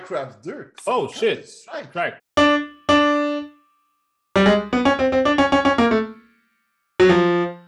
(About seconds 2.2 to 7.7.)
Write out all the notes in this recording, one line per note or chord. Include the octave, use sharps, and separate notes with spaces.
D4
D4
G3
G#3
B3
C#4
C4
C4
D4
C#4
C#4
C#4
A#3
A3
F#3
F3